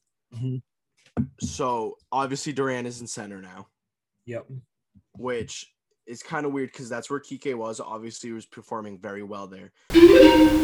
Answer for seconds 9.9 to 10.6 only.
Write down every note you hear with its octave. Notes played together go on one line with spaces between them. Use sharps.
E4
F4
G4
C5
D#4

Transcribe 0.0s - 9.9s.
Mhm. So obviously Duran is in center now, Yep. which is kind of weird because that's where Kike was. Obviously, he was performing very well there.